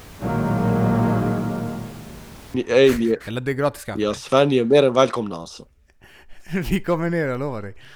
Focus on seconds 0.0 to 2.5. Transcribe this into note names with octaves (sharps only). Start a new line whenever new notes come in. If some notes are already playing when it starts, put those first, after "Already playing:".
A#1 A2 D#3 F#3 G#3 A#3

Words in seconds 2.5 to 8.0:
ni, ey, ni, Eller det är gratis kanske. jag svär ni är mer än välkomna alltså. vi kommer ner, jag lovar dig.